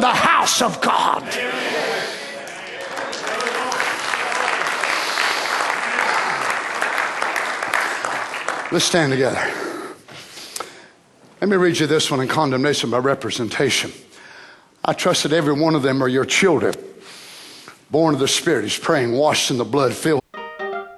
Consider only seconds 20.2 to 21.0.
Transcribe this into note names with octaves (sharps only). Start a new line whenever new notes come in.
A#4 D#5
G4 D#5
F5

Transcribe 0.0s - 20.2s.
the house of God. Let's stand together. Let me read you this one in condemnation by representation. I trust that every one of them are your children, born of the Spirit. He's praying, washed in the blood, filled